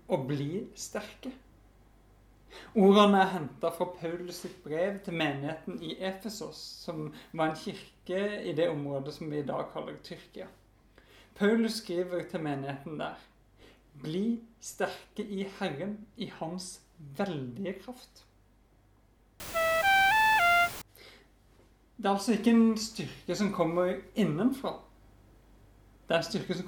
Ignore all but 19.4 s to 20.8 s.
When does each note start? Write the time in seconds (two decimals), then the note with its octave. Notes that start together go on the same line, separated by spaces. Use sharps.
19.55 E5
19.83 G5
20.11 A5
20.39 F5